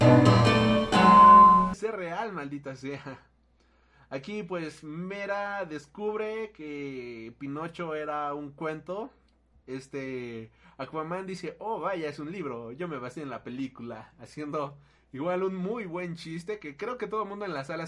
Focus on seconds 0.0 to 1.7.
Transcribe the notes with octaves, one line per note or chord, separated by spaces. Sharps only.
G#2 B2 D4
F#2 A#2 G3
A3 D5
F#3 G#3 F#4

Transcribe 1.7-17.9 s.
ser real, maldita sea. Aquí pues Mera descubre que Pinocho era un cuento. Este Aquaman dice, "Oh, vaya, es un libro. Yo me basé en la película", haciendo igual un muy buen chiste que creo que todo el mundo en la sala